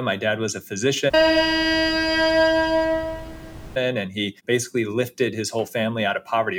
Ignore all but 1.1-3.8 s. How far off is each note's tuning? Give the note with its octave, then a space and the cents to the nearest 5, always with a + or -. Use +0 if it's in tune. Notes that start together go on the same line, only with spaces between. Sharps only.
E4 -45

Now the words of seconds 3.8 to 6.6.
and he basically lifted his whole family out of poverty.